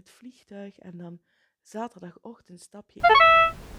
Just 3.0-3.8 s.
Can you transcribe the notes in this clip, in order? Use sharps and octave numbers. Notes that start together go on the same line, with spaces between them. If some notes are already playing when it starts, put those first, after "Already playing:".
F5
A4
C#6
E5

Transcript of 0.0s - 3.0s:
het vliegtuig. En dan zaterdagochtend stap je